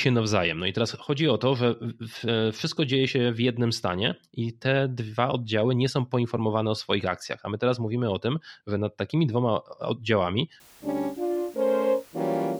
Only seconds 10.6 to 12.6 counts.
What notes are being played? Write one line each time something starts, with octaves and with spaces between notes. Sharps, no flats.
D2 G3 C#4 D4
D4 F4
A3 C#4 A#4 C5
E3 F#3 G3 A#3 C#4 F4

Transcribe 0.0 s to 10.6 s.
się nawzajem. No i teraz chodzi o to, że wszystko dzieje się w jednym stanie i te dwa oddziały nie są poinformowane o swoich akcjach. A my teraz mówimy o tym, że nad takimi dwoma oddziałami